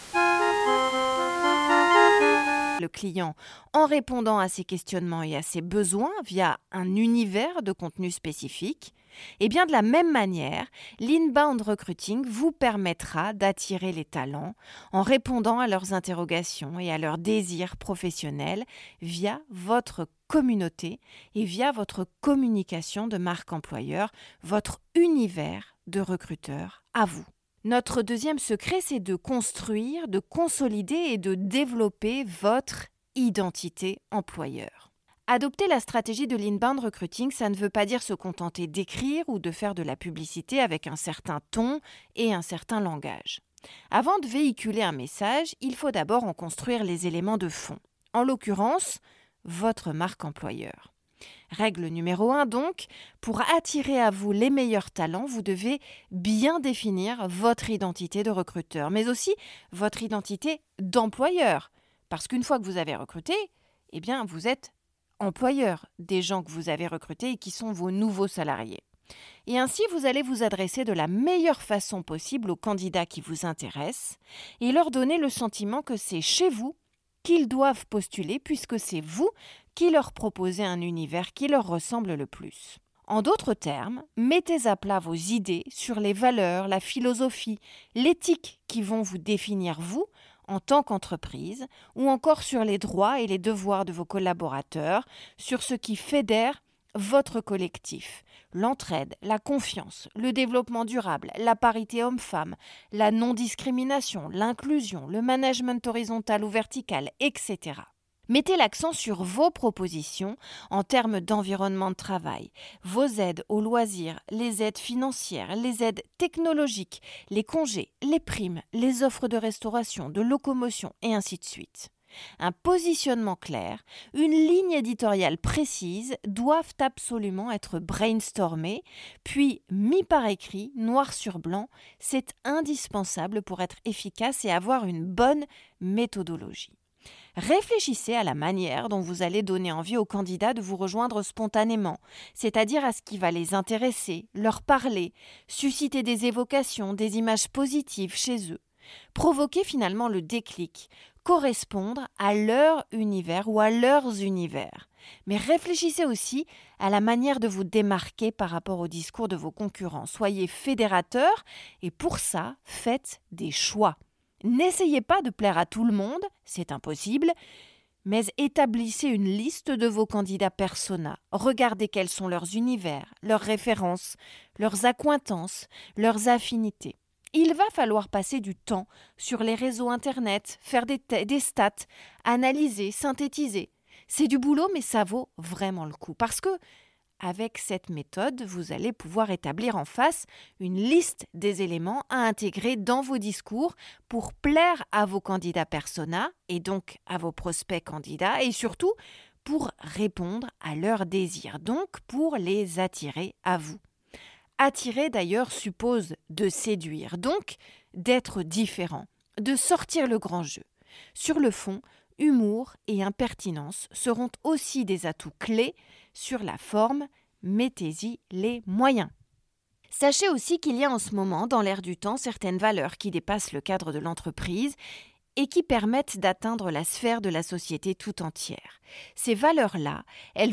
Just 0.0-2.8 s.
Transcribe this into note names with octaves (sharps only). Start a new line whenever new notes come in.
F4 G#5
G#4 A#5
C4 C6
C4
F4
D4 C6
F4 A#5
C6
G#4 A#5
D4 G#5
D4